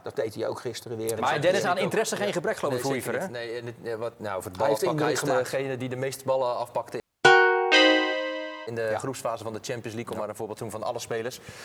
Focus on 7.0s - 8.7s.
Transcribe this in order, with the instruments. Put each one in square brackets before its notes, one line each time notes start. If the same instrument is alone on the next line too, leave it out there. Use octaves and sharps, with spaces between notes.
[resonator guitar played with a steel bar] F#4 A#4 G5
[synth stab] D#4 C5 B5